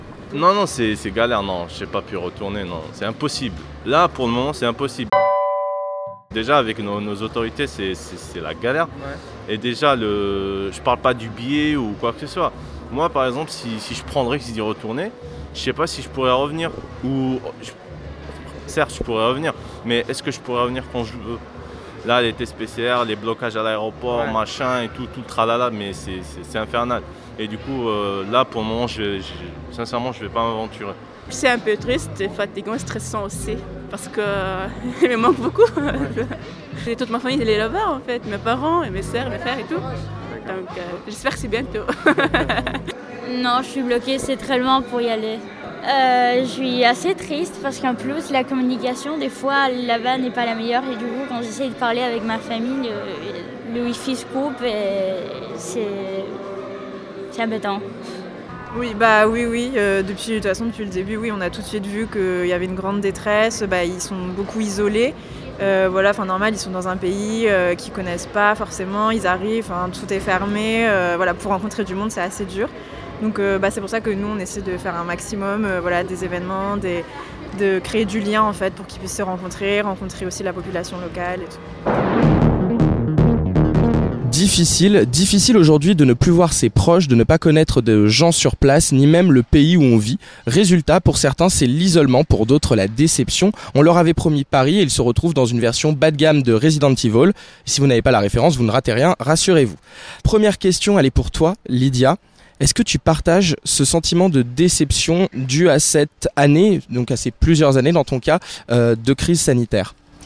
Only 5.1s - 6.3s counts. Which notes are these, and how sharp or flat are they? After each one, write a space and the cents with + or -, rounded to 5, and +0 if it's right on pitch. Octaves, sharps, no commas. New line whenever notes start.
D5 -25 G5 -35 B5 +25